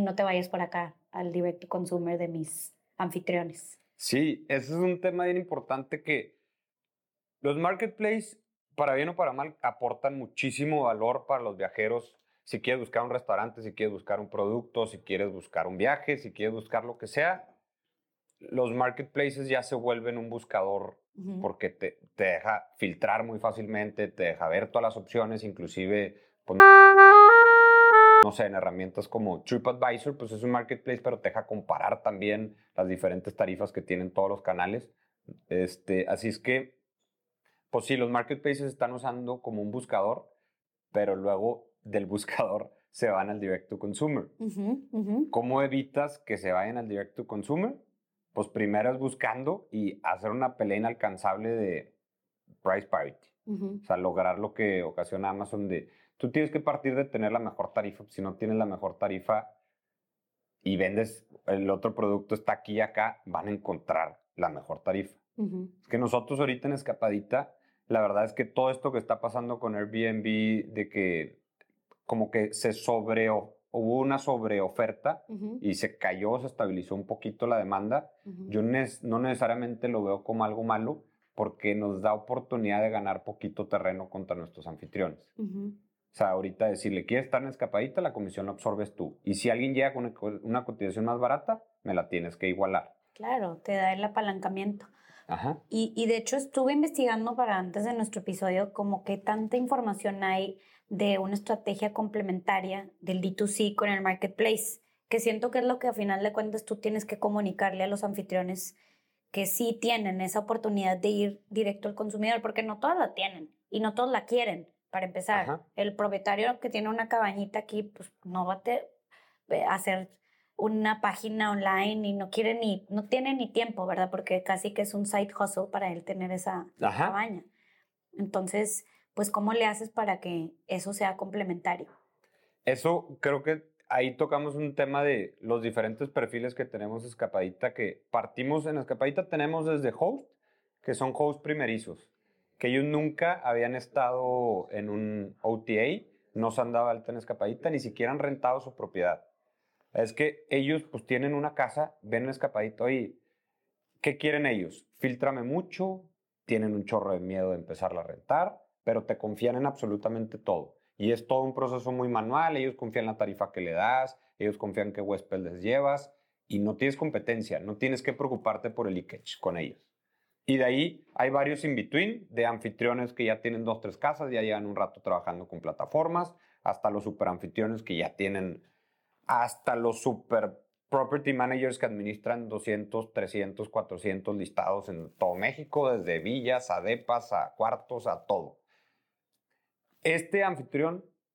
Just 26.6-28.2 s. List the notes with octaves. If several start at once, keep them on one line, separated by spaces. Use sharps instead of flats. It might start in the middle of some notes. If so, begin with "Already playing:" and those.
Already playing: G4
G4
G#4
A#4
A#4
A4